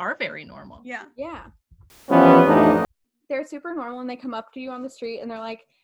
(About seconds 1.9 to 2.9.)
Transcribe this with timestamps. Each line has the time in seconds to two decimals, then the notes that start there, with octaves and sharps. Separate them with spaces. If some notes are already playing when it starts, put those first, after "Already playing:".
2.10 E3 F3 G3 B3 C#4
2.47 A1 F2 A2 E3 D4 D#4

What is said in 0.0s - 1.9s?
are very normal Yeah. Yeah,